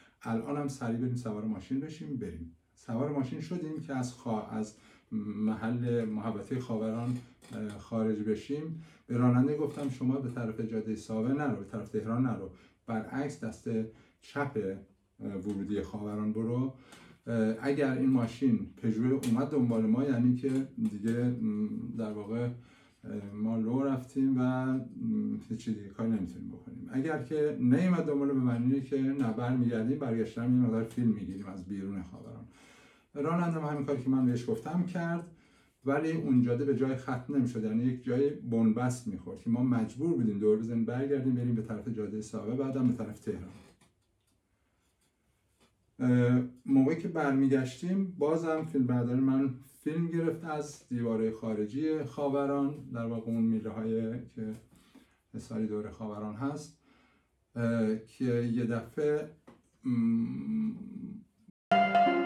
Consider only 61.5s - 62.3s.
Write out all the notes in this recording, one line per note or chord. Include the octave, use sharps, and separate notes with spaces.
G3 F5
F5
C#4 F4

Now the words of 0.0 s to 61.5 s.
الان هم سریع بریم سوار ماشین بشیم بریم. سوار ماشین شدیم که از خوا... از محل محوطه خاوران خارج بشیم. به راننده گفتم شما به طرف جاده ساوه نرو به طرف تهران نرو. برعکس دست چپ ورودی خاوران برو. اگر این ماشین پژو اومد دنبال ما یعنی که دیگه در واقع ما لو رفتیم و هیچی دیگه کاری نمی‌تونیم بکنیم. اگر که نیومد دنبال به معنی که نه برمیگردیم برگشتن یه مقدار فیلم می‌گیریم از بیرون خاوران. راننده هم همین کاری که من بهش گفتم کرد ولی اون جاده به جای ختم نمی‌شد یعنی یک جای بنبست می‌خورد که ما مجبور بودیم دور بزنیم برگردیم بریم به طرف جاده ساوه بعدم به طرف تهران. موقعی که برمیگشتیم بازم فیلم بردار من فیلم گرفت از دیواره خارجی خاوران در واقع اون میله های که حساری دور خاوران هست که یه دفعه